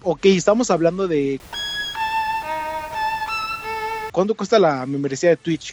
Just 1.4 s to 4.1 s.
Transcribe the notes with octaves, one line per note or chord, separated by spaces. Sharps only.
G#6
A5
D#4
A5
E6
A4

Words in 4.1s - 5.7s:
¿Cuánto cuesta la membresía de Twitch?